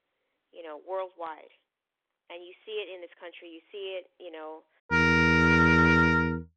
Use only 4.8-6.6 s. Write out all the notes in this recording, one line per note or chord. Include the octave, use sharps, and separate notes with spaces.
E2 A#4